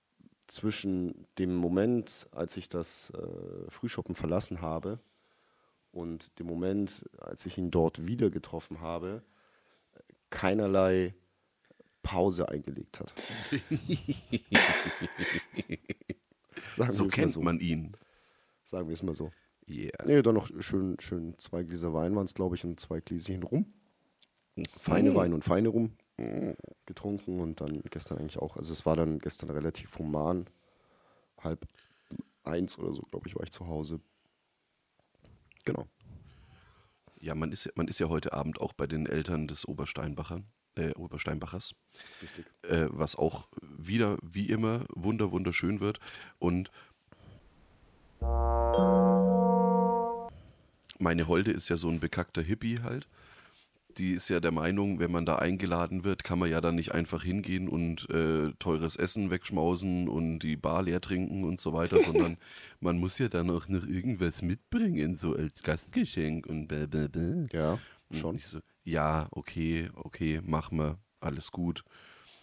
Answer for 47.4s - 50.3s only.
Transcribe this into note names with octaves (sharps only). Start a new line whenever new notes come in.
C2 A#2
F#3 B4
A#3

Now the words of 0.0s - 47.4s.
zwischen dem Moment, als ich das äh, Frühschoppen verlassen habe, und dem Moment, als ich ihn dort wieder getroffen habe, keinerlei Pause eingelegt hat. So kennt so. man ihn. Sagen wir es mal so. Yeah. Nee, dann noch schön, schön zwei Gläser Wein waren es, glaube ich, und zwei Gläschen Rum. Feine Wein und feine Rum getrunken und dann gestern eigentlich auch. Also es war dann gestern relativ human. Halb eins oder so, glaube ich, war ich zu Hause. Genau. Ja, man ist, ja- man ist ja heute Abend auch bei den Eltern des Obersteinbacher, äh, Obersteinbachers, Richtig. äh, was auch wieder, wie immer, wunder, wunderschön wird. Und